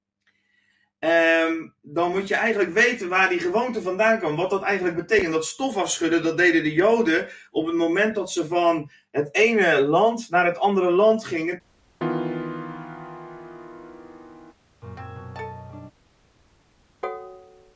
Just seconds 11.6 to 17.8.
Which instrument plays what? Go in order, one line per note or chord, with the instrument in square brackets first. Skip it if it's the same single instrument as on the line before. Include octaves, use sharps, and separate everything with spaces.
[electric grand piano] D#3 E3 B3 F4
[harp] F#2 A#2
[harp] A#2 E6 G#6 [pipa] C4
[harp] B2
[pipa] A4 A5 [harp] D#5
[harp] G3 D4
[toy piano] F#4 A4 C#5 F#5 G5 D#6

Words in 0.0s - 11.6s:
Um, dan moet je eigenlijk weten waar die gewoonte vandaan kwam. Wat dat eigenlijk betekent. Dat stof afschudden, dat deden de Joden op het moment dat ze van het ene land naar het andere land gingen.